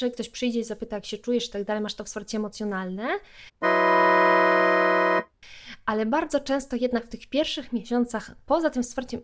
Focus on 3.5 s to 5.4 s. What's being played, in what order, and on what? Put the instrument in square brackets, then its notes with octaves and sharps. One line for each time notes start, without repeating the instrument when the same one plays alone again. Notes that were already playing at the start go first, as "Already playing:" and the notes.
[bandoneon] F#3 E4 B4 D#5 C6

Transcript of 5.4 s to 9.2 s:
ale bardzo często jednak w tych pierwszych miesiącach, poza tym wsparciem